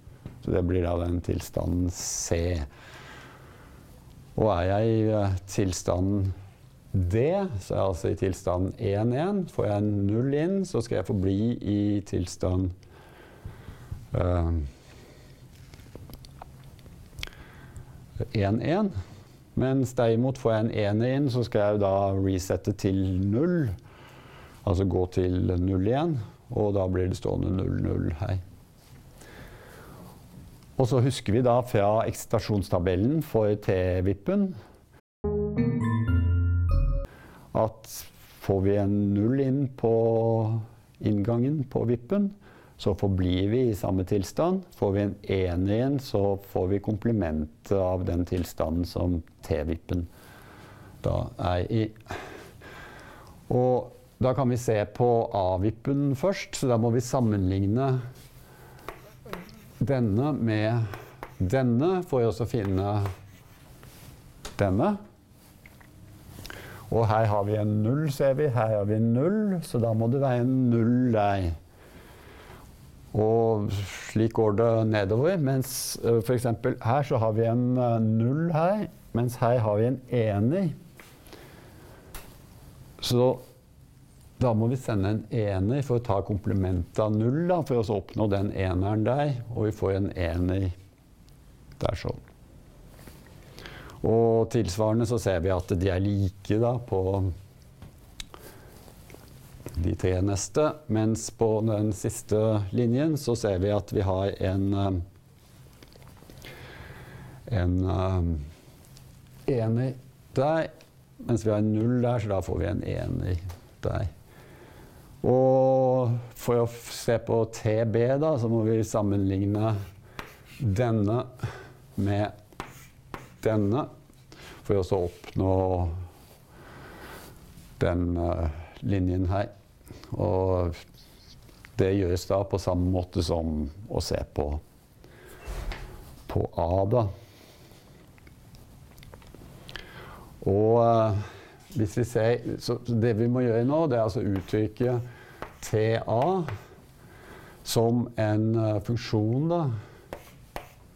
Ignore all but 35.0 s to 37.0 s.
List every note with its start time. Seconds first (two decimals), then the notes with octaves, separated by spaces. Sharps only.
35.24 D#2 G#3
35.56 B2 D#3 A#3
35.81 A2 B5 C6 A6
36.08 F2 F6
36.69 E1 C#3 C#5 D#6